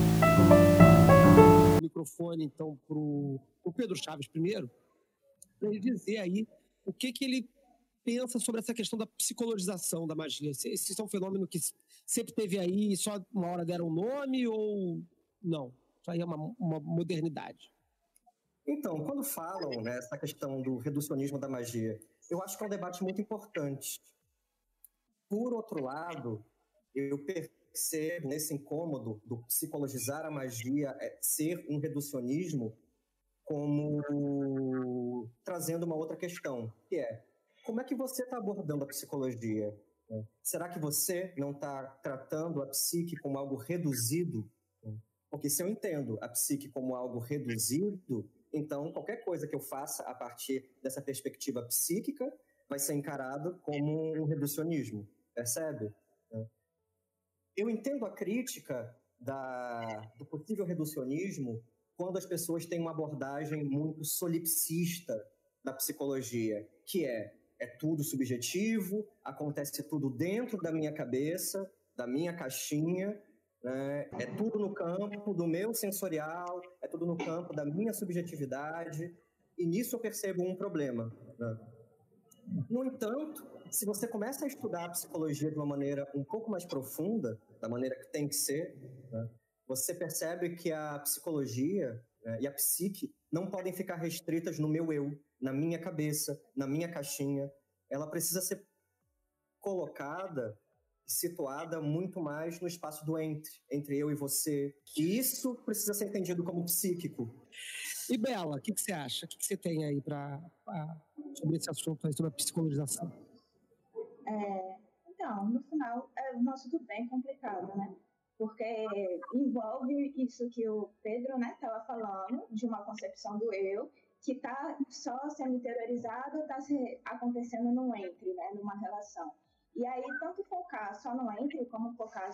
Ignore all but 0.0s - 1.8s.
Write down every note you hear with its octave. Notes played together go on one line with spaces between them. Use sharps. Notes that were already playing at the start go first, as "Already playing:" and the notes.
Already playing: A1
E5
G2 F3
D5
A1 E5
C#5
G2 F3
A4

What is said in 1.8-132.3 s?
microfone então para o Pedro Chaves primeiro, para ele dizer aí o que, que ele pensa sobre essa questão da psicologização da magia. Esse, esse é um fenômeno que sempre teve aí e só uma hora deram um nome ou não? Isso aí é uma, uma modernidade. Então, quando falam né, questão do reducionismo da magia, eu acho que é um debate muito importante. Por outro lado, eu percebo nesse incômodo do psicologizar a magia é, ser um reducionismo como trazendo uma outra questão, que é como é que você está abordando a psicologia? Será que você não está tratando a psique como algo reduzido? Porque se eu entendo a psique como algo reduzido, então qualquer coisa que eu faça a partir dessa perspectiva psíquica vai ser encarado como um reducionismo, percebe? Eu entendo a crítica da, do possível reducionismo quando as pessoas têm uma abordagem muito solipsista da psicologia, que é é tudo subjetivo, acontece tudo dentro da minha cabeça, da minha caixinha, né? é tudo no campo do meu sensorial, é tudo no campo da minha subjetividade, e nisso eu percebo um problema. Né? No entanto, se você começa a estudar a psicologia de uma maneira um pouco mais profunda, da maneira que tem que ser, né? você percebe que a psicologia né, e a psique não podem ficar restritas no meu eu, na minha cabeça, na minha caixinha. Ela precisa ser colocada, situada muito mais no espaço do entre, entre eu e você. E isso precisa ser entendido como psíquico. E Bela, o que, que, você acha? O que, que você tem aí para sobre esse assunto, sobre a psicologização? É, então, no final, é um assunto bem complicado, né? porque envolve isso que o Pedro estava né, falando, de uma concepção do eu, que está só sendo interiorizado, está acontecendo no entre, né, numa relação. E aí, tanto focar só no entre, como focar